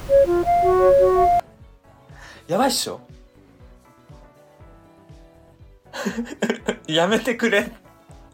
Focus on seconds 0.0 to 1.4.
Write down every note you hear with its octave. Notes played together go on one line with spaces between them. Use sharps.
C#5
F4
F5
F#4
C#5
F#4
F5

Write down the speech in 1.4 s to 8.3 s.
やばいっしょやめてくれ。